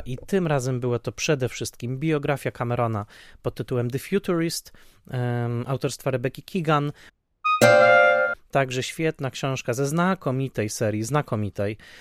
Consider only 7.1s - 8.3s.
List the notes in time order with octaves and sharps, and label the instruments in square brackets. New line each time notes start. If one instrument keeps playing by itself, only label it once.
[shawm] D#6
[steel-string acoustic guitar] C5 D5 G5 [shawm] F5
[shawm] F5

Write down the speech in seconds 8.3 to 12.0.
także świetna książka ze znakomitej serii, znakomitej.